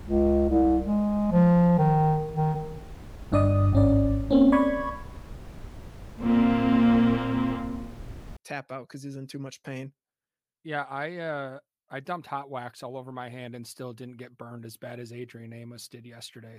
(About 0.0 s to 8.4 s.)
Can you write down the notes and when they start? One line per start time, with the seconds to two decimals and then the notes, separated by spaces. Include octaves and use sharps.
0.05 C#2
0.49 C2
0.84 G#3
1.32 F3
1.78 D#3
2.34 D#3
3.32 G1 G2 D4 D5 D#5 D#6
3.73 G#1 C#4 D5
4.31 A#3 C4 C#4
4.52 D5 B5 C#6 G#6
6.22 A#2 A#3 C4